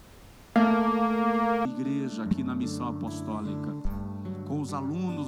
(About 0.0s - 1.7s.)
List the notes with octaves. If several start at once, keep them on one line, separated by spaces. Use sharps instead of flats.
A3 A#3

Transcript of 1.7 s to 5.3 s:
igreja aqui na missão apostólica, com os alunos